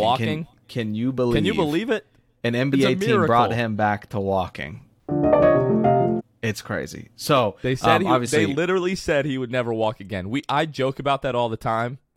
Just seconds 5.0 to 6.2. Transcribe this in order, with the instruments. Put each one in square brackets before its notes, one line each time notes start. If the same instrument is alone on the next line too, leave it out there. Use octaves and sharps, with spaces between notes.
[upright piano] D3 F3
D2 D#5
D5
D3 F3 C#5 D#5
C3
F3 A3
C3 D#5 F5
F3 A3